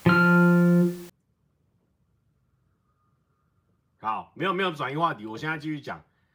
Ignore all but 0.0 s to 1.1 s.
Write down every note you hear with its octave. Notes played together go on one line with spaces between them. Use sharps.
F3 F6